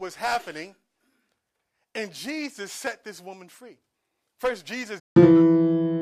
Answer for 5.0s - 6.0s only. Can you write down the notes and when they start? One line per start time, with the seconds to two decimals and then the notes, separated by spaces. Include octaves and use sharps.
5.16 F3
5.22 E3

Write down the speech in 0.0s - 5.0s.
was happening, and Jesus set this woman free. First, Jesus